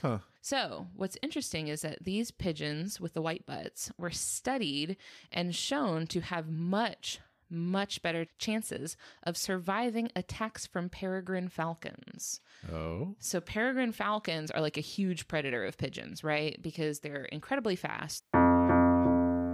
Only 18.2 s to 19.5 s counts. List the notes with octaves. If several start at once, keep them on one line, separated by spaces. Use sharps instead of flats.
F2
F2
F2